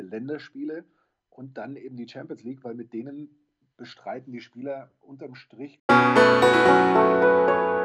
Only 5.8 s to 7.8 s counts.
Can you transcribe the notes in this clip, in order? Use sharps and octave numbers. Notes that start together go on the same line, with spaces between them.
B2 B3 C#4
A3 A4 B4
F#4 B4
E4
F#3 C#4 F#4
A3
B4
C#5